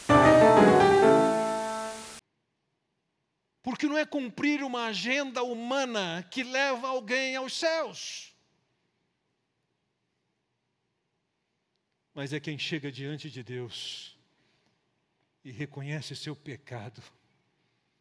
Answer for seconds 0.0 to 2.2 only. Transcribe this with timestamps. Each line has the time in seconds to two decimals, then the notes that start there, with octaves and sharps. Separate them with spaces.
0.09 E1 D2 C3 D4 D5
0.25 D#4 D#5
0.41 A3 A4
0.56 F#2 D3 F#3 G#3 B3 G#4
0.68 F#4
0.80 G4
0.91 G4
1.02 C#3 E3 A3 A4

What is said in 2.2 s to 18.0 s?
Porque não é cumprir uma agenda humana que leva alguém aos céus. Mas é quem chega diante de Deus e reconhece seu pecado,